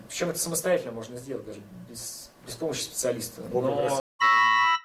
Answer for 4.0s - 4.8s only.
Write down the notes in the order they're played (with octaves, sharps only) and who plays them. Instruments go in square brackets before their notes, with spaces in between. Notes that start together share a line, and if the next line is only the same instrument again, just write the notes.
[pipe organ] B5 E6 A#6 [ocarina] C#6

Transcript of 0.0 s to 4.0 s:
Причем это самостоятельно можно сделать, даже без, без помощи специалиста. Вот Но... как раз